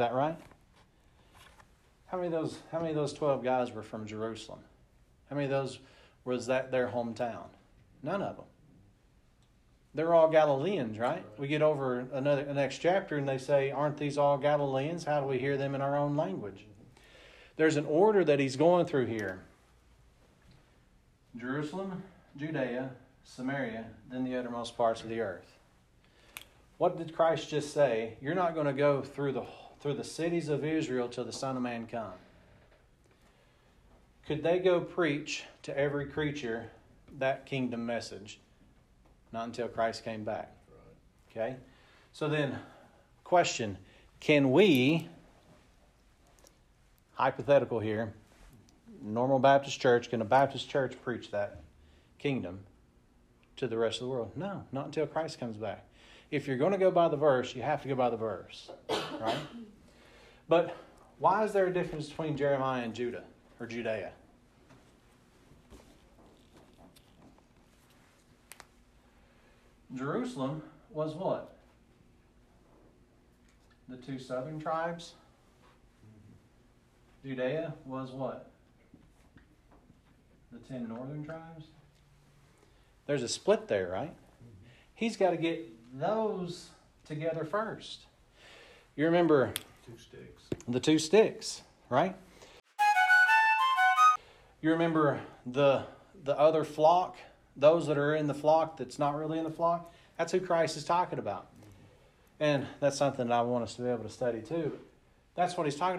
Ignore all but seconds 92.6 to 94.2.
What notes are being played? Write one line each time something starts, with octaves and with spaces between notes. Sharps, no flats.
G#5
F#5
F#6
A5
C6
F#5
D#6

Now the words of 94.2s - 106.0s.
You remember the the other flock, those that are in the flock that's not really in the flock. That's who Christ is talking about, and that's something that I want us to be able to study too. That's what he's talking